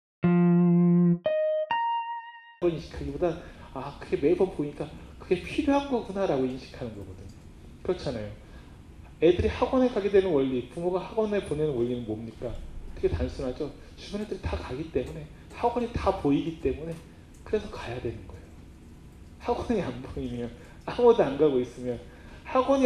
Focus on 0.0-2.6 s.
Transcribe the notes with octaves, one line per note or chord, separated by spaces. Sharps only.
F3
D#5
A#5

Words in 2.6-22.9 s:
걸 인식하기보다 아 그게 매번 보니까 그게 필요한 거구나라고 인식하는 거거든요. 그렇잖아요. 애들이 학원에 가게 되는 원리, 부모가 학원에 보내는 원리는 뭡니까? 되게 단순하죠. 주변 애들이 다 가기 때문에 학원이 다 보이기 때문에 그래서 가야 되는 거예요. 학원이 안 보이면 아무도 안 가고 있으면 학원이